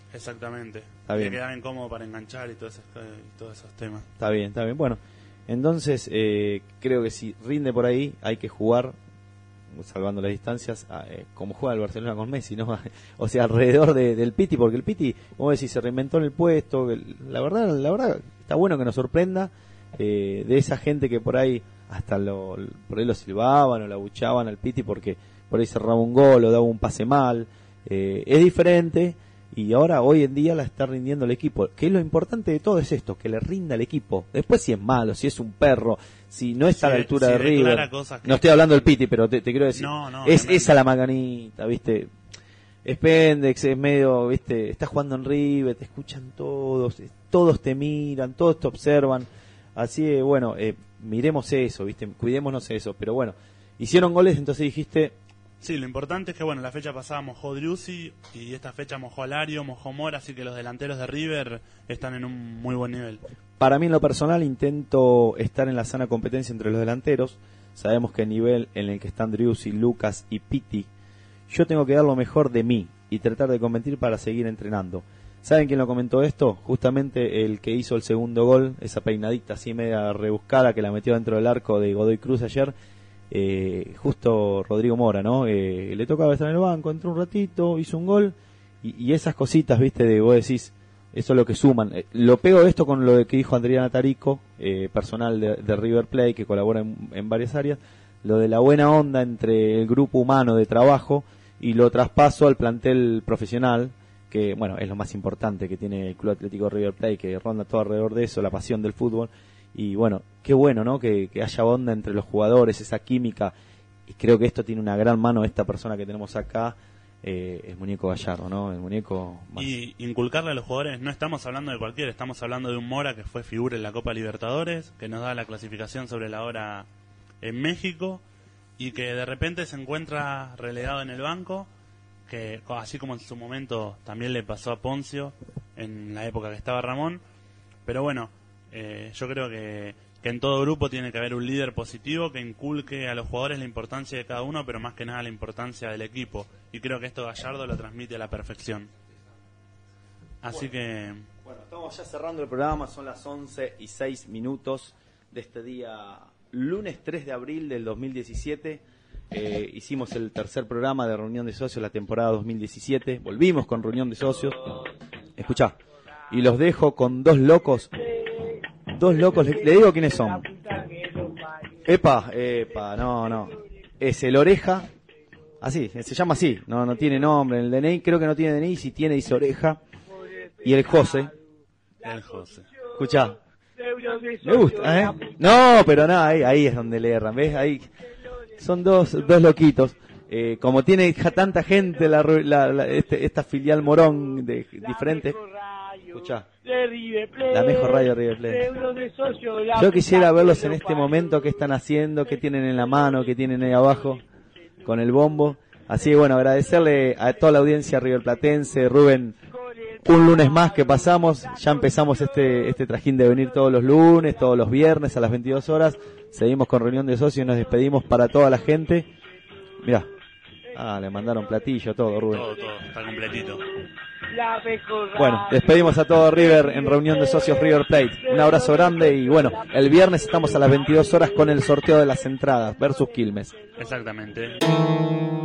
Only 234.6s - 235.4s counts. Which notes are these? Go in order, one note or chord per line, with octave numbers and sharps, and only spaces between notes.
D#3 E3 A3